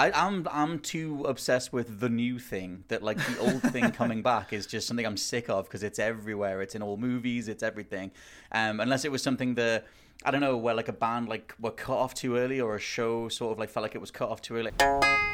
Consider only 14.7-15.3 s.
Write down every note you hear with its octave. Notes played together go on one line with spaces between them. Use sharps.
C#3
G#4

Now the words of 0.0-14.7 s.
I, I'm I'm too obsessed with the new thing that like the old thing coming back is just something I'm sick of because it's everywhere. It's in all movies. It's everything. Um, unless it was something that I don't know where like a band like were cut off too early or a show sort of like felt like it was cut off too early.